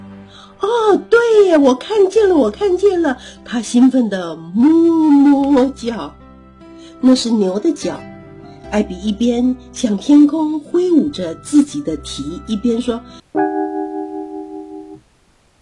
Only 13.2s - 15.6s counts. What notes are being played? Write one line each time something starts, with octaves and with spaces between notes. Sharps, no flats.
D#4 G4 F#5 G#5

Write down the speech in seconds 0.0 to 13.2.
哦，对，我看见了，我看见了！它兴奋地哞哞叫，那是牛的脚。艾比一边向天空挥舞着自己的蹄，一边说